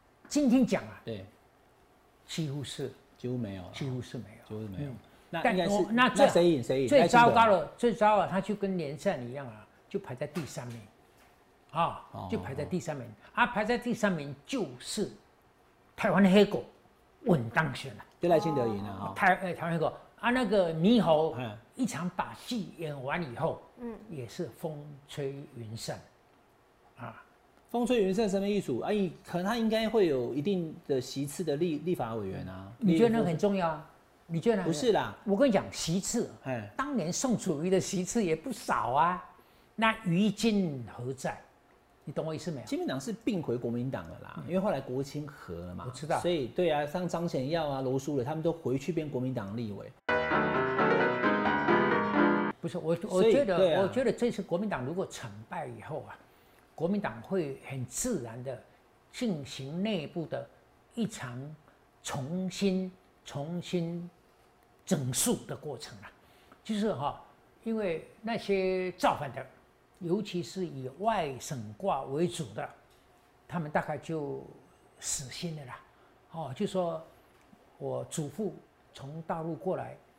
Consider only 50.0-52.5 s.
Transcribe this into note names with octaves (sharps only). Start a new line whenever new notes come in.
D#2 B4
D#3 F#3 A3
C3
D#3 F#3 A3 C#4 A4
A#4
B2 B4
G#3 C4 D#4
D2
C3 F3 G#3 B3
G#2 A#4
F3 G#3 B3 D4